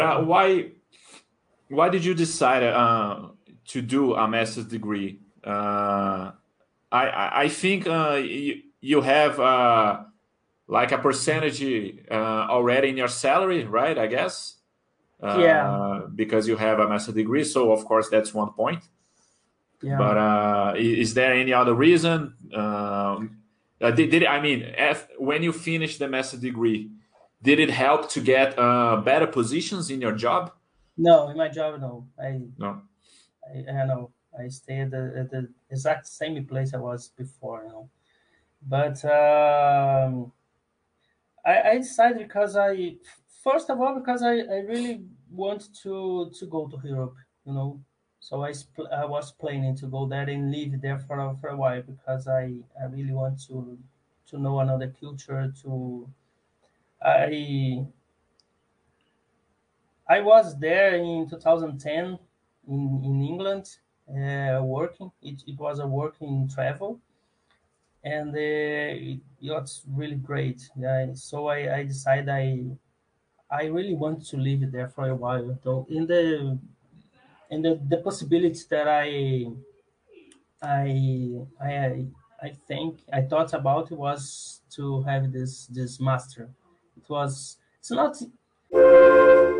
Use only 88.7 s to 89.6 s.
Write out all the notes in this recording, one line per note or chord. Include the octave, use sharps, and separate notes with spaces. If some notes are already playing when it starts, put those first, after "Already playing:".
D2 F4 C5